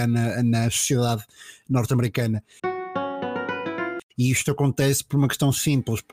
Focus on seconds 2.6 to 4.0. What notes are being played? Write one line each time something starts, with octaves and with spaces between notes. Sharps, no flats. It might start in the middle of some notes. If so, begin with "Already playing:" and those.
F#4
C#4
B3
A#4
B4
E4
F4